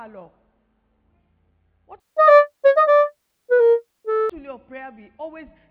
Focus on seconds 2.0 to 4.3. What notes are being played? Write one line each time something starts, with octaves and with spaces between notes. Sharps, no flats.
D#5
D5
C#5
D#5
D5
B4
A#4
A4